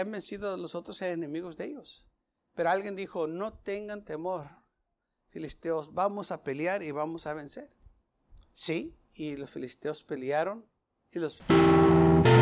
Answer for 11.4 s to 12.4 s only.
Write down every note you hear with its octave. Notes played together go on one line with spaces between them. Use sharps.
E2 E4 G4
E2
B2 F4 A4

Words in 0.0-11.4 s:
han vencido a los otros enemigos de ellos. Pero alguien dijo, no tengan temor, filisteos, vamos a pelear y vamos a vencer. Sí, y los filisteos pelearon y los